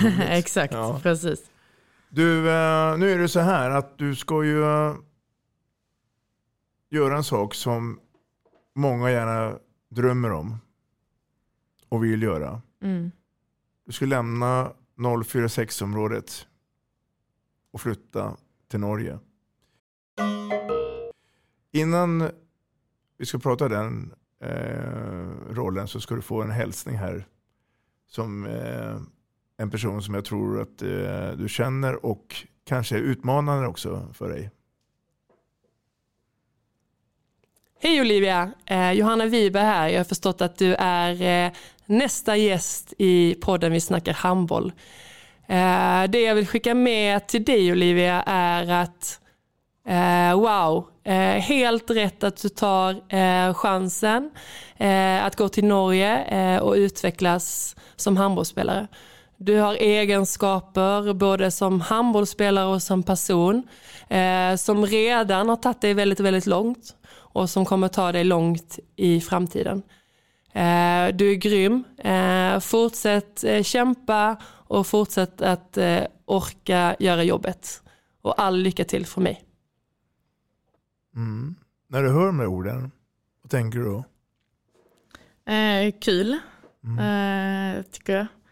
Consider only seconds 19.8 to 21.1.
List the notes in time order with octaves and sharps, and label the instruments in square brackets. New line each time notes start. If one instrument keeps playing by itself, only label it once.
[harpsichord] G#3 [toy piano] C5 F5 D6
[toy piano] G#4 D#5 F#5
[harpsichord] B1 [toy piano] A#4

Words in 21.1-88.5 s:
Innan vi ska prata den eh, rollen så ska du få en hälsning här. Som eh, en person som jag tror att eh, du känner och kanske är utmanande också för dig. Hej Olivia! Eh, Johanna Wibe här. Jag har förstått att du är eh, nästa gäst i podden Vi snackar handboll. Eh, det jag vill skicka med till dig Olivia är att eh, wow, eh, helt rätt att du tar eh, chansen eh, att gå till Norge eh, och utvecklas som handbollsspelare. Du har egenskaper både som handbollsspelare och som person eh, som redan har tagit dig väldigt, väldigt långt och som kommer ta dig långt i framtiden. Eh, du är grym. Eh, fortsätt eh, kämpa och fortsätt att eh, orka göra jobbet. Och all lycka till från mig. Mm. När du hör de här orden, vad tänker du då? Eh, kul, Mm. eh, tycker jag.